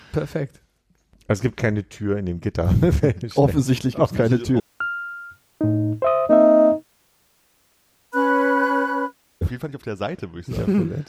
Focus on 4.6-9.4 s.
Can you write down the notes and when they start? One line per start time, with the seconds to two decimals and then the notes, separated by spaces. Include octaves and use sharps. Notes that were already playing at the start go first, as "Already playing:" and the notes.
4.80 F6
5.61 A2 D#4
6.02 C5 E5 D#6
6.29 A#3 C4 D#4 E5
8.13 C#4 B4 B5 F#6